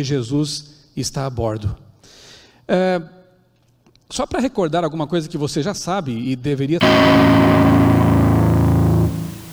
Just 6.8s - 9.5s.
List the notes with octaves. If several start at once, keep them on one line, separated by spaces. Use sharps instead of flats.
E2 A2 C#4 F#4 D#5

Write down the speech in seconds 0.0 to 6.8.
Jesus está a bordo. É, só para recordar alguma coisa que você já sabe e deveria